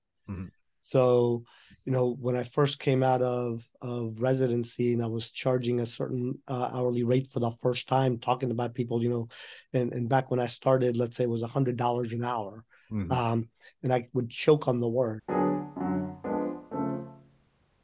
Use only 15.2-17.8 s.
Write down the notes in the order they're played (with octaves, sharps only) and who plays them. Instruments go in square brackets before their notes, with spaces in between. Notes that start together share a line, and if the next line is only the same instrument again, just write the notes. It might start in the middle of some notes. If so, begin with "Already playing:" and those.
[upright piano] D3 F#3 B3 D4 G#4
F#2 D3 F#3
F3 G#3 B3 D4
C#3 F3 A3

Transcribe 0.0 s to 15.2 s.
Mm-hmm. So you know when i first came out of of residency and i was charging a certain uh, hourly rate for the first time talking about people you know and and back when i started let's say it was a hundred dollars an hour mm-hmm. um and i would choke on the